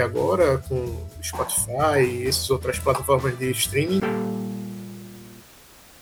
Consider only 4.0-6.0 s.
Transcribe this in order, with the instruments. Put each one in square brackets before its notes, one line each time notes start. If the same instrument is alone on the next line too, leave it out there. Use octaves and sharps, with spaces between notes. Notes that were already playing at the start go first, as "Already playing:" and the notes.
[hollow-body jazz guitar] A#2 G3 G4 A4 F5 G5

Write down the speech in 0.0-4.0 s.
agora com Spotify e essas outras plataformas de streaming